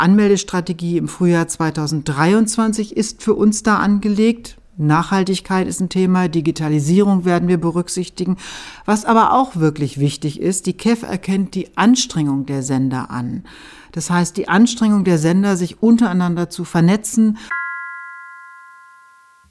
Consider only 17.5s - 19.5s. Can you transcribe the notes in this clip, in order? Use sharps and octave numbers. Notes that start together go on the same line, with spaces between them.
C6 F6 G#6 B6